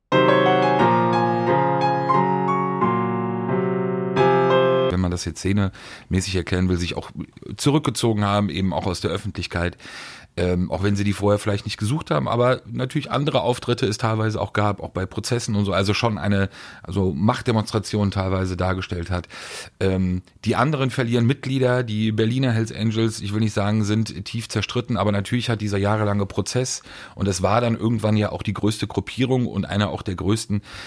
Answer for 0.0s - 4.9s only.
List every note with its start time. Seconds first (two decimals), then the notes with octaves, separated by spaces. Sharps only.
0.12 C3 D#3 F#3 C5
0.28 C#5
0.46 F#5
0.62 G#5
0.79 A#2 F3 A#5
1.13 G#5
1.47 C#3 F3 A#5
1.81 G#5
2.09 C6
2.14 C#3 F#3 A#5
2.48 C#6
2.81 A#2 F#3 C6
3.48 C3 F#3
4.16 C3 F3 G#5
4.50 C5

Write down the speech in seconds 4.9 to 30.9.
wenn man das jetzt szenemäßig erklären will, sich auch zurückgezogen haben, eben auch aus der Öffentlichkeit, ähm, auch wenn sie die vorher vielleicht nicht gesucht haben, aber natürlich andere Auftritte es teilweise auch gab, auch bei Prozessen und so, also schon eine also Machtdemonstration teilweise dargestellt hat. Ähm, die anderen verlieren Mitglieder, die Berliner Hells Angels, ich will nicht sagen, sind tief zerstritten, aber natürlich hat dieser jahrelange Prozess und es war dann irgendwann ja auch die größte Gruppierung und einer auch der größten,